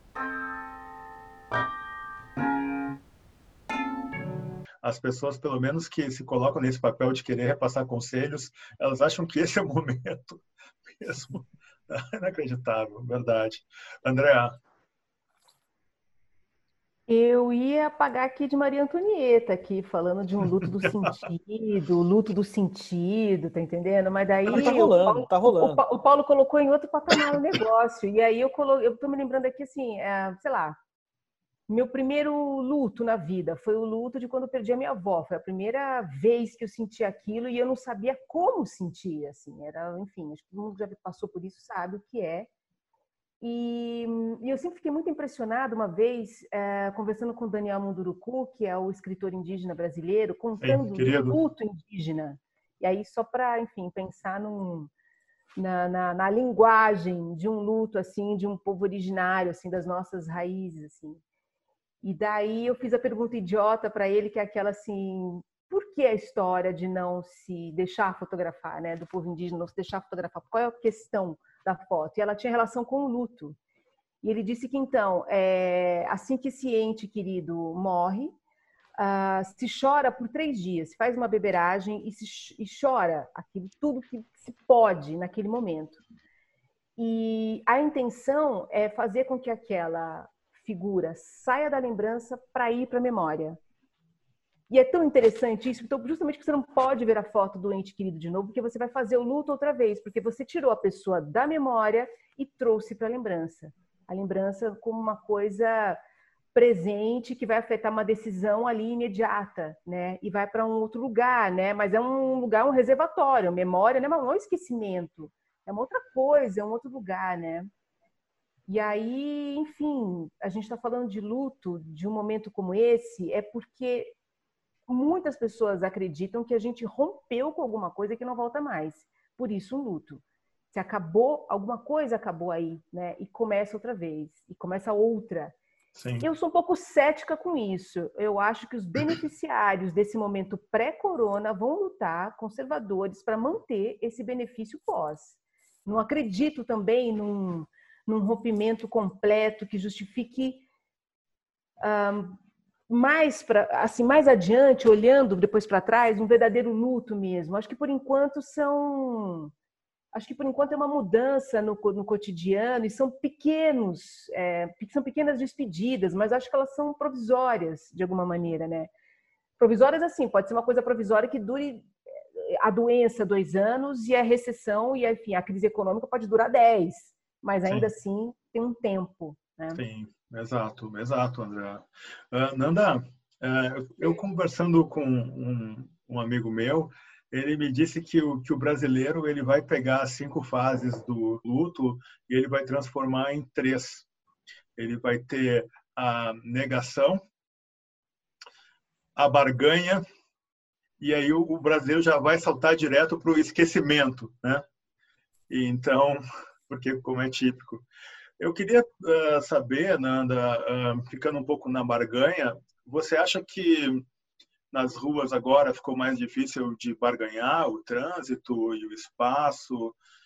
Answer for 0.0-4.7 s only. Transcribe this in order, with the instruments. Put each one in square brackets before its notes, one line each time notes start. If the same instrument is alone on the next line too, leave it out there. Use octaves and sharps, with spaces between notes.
[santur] C4 A4 D#5
[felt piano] D6 G6 A#6
[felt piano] C#3 [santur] F3 A#4 G#5
[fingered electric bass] A#3 C4 C#4 [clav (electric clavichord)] F4 [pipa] A4
[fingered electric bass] B2 D#3 B3 [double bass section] D3 F#3 [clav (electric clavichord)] C#5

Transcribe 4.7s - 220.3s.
as pessoas, pelo menos que se colocam nesse papel de querer repassar conselhos, elas acham que esse é o momento mesmo. Inacreditável, verdade. André, eu ia pagar aqui de Maria Antonieta, aqui, falando de um luto do sentido, luto do sentido, tá entendendo? Mas daí. Mas tá rolando, Paulo, tá rolando. O, o, Paulo colocou em outro patamar o negócio. E aí eu colo... eu tô me lembrando aqui assim, é, sei lá, meu primeiro luto na vida foi o luto de quando eu perdi a minha avó. Foi a primeira vez que eu senti aquilo e eu não sabia como sentir, assim. Era, enfim, acho que todo mundo já passou por isso sabe o que é. E, e, eu sempre fiquei muito impressionada uma vez, é, conversando com o Daniel Munduruku, que é o escritor indígena brasileiro, contando o luto indígena. E aí, só para, enfim, pensar num, na, na, na, linguagem de um luto, assim, de um povo originário, assim, das nossas raízes, assim. E daí eu fiz a pergunta idiota para ele, que é aquela assim, por que a história de não se deixar fotografar, né, do povo indígena não se deixar fotografar? Qual é a questão? Da foto, e ela tinha relação com o luto. E ele disse que, então, é, assim que esse ente querido morre, uh, se chora por três dias, se faz uma beberagem e, se, e chora aquilo, tudo que se pode naquele momento. E a intenção é fazer com que aquela figura saia da lembrança para ir para a memória. E é tão interessante isso, então, justamente que você não pode ver a foto do ente querido de novo, porque você vai fazer o luto outra vez, porque você tirou a pessoa da memória e trouxe para a lembrança. A lembrança como uma coisa presente que vai afetar uma decisão ali imediata, né? E vai para um outro lugar, né? Mas é um lugar, um reservatório, memória, né? Mas não é um esquecimento, é uma outra coisa, é um outro lugar, né? E aí, enfim, a gente está falando de luto, de um momento como esse, é porque muitas pessoas acreditam que a gente rompeu com alguma coisa que não volta mais. Por isso, um luto. Se acabou, alguma coisa acabou aí, né? E começa outra vez, e começa outra. Sim. Eu sou um pouco cética com isso. Eu acho que os beneficiários desse momento pré-corona vão lutar, conservadores, para manter esse benefício pós. Não acredito também num, num rompimento completo que justifique um, mais para assim mais adiante olhando depois para trás um verdadeiro luto mesmo acho que por enquanto são acho que por enquanto é uma mudança no, no cotidiano e são pequenos é, são pequenas despedidas mas acho que elas são provisórias de alguma maneira né provisórias assim pode ser uma coisa provisória que dure é, a doença dois anos e a recessão e enfim a crise econômica pode durar dez mas ainda Sim. assim tem um tempo né? Sim. Exato, exato, André. Uh, Nanda, uh, eu conversando com um, um amigo meu, ele me disse que o, que o brasileiro ele vai pegar as cinco fases do luto e ele vai transformar em três. Ele vai ter a negação, a barganha e aí o, o brasileiro já vai saltar direto para o esquecimento, né? E então, porque como é típico. Eu queria uh, saber, Nanda, uh, ficando um pouco na barganha, você acha que nas ruas agora ficou mais difícil de barganhar o trânsito e o espaço